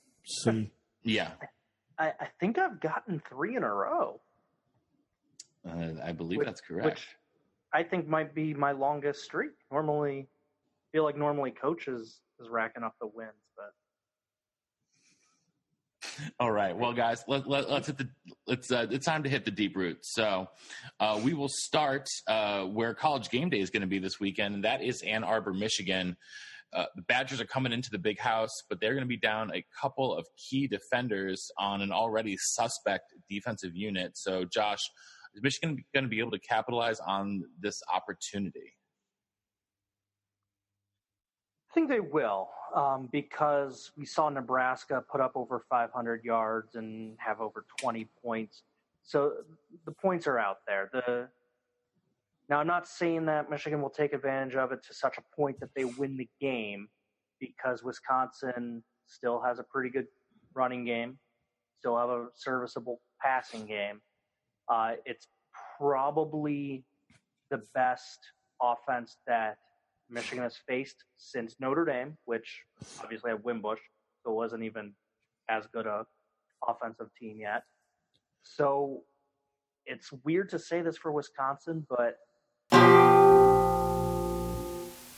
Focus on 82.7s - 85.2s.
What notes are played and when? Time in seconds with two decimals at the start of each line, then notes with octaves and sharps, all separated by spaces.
82.72 B2 F3 G4
83.31 A#1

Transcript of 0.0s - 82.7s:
C. yeah. I, I think I've gotten three in a row. Uh, I believe which, that's correct. Which I think might be my longest streak. Normally, I feel like normally coaches is racking up the wins, but all right. Well, guys, let, let, us hit the. Let's. Uh, it's time to hit the deep roots. So, uh, we will start uh, where College Game Day is going to be this weekend, and that is Ann Arbor, Michigan. Uh, the Badgers are coming into the big house, but they're going to be down a couple of key defenders on an already suspect defensive unit. So, Josh, is Michigan going to be able to capitalize on this opportunity? I think they will um, because we saw Nebraska put up over 500 yards and have over 20 points. So the points are out there. The now, I'm not saying that Michigan will take advantage of it to such a point that they win the game because Wisconsin still has a pretty good running game, still have a serviceable passing game. Uh, it's probably the best offense that Michigan has faced since Notre Dame, which obviously had Wimbush, so it wasn't even as good a offensive team yet. So it's weird to say this for Wisconsin, but